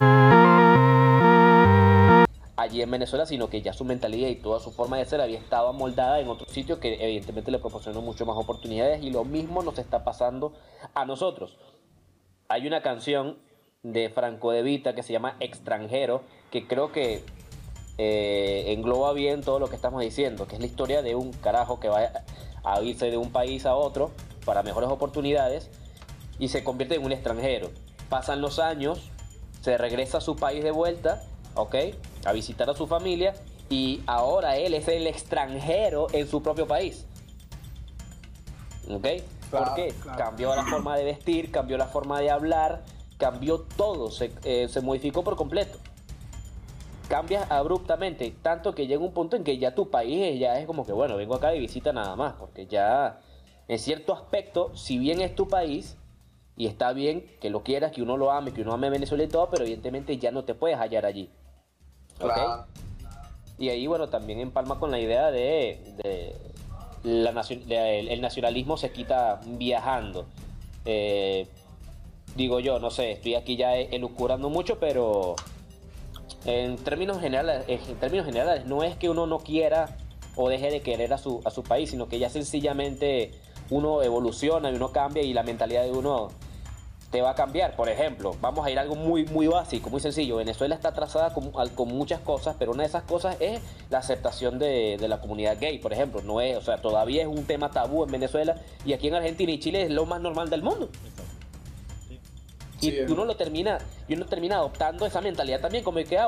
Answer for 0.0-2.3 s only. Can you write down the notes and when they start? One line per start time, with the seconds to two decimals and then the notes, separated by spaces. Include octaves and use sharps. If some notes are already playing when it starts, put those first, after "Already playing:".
Already playing: C3 G#4
0.31 F3 A#3 A#4
0.44 C5
0.58 A#4
0.75 C3
1.20 F3 A#3
1.65 G2
2.08 F3 A#3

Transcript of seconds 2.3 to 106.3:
allí en Venezuela, sino que ya su mentalidad y toda su forma de ser había estado amoldada en otro sitio que evidentemente le proporcionó mucho más oportunidades y lo mismo nos está pasando a nosotros. Hay una canción de Franco De Vita que se llama Extranjero, que creo que eh, engloba bien todo lo que estamos diciendo, que es la historia de un carajo que va a irse de un país a otro para mejores oportunidades y se convierte en un extranjero. Pasan los años, se regresa a su país de vuelta, ¿ok? A visitar a su familia y ahora él es el extranjero en su propio país. ¿Ok? Claro, Porque claro. cambió la forma de vestir, cambió la forma de hablar, cambió todo, se, eh, se modificó por completo cambias abruptamente, tanto que llega un punto en que ya tu país ya es como que, bueno, vengo acá de visita nada más, porque ya en cierto aspecto, si bien es tu país, y está bien que lo quieras, que uno lo ame, que uno ame Venezuela y todo, pero evidentemente ya no te puedes hallar allí. ¿ok? Claro. Y ahí, bueno, también empalma con la idea de, de la nacion- de- el, el nacionalismo se quita viajando. Eh, digo yo, no sé, estoy aquí ya elucurando mucho, pero en términos generales, en términos generales, no es que uno no quiera o deje de querer a su, a su país, sino que ya sencillamente uno evoluciona y uno cambia y la mentalidad de uno te va a cambiar. Por ejemplo, vamos a ir a algo muy, muy básico, muy sencillo. Venezuela está trazada con, con muchas cosas, pero una de esas cosas es la aceptación de, de la comunidad gay, por ejemplo. No es, o sea, todavía es un tema tabú en Venezuela y aquí en Argentina y Chile es lo más normal del mundo. Y Sí, uno lo termina, y uno termina adoptando esa mentalidad también, como que, ah,